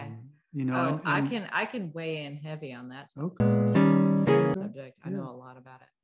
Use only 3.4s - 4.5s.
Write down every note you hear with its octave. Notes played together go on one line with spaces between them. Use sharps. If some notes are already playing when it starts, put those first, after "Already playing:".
Already playing: A#2 G#3 B3
D#3 G3 C#4
C#3 E3 A#3 C#4 G#4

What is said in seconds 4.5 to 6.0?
subject. I yeah. know a lot about it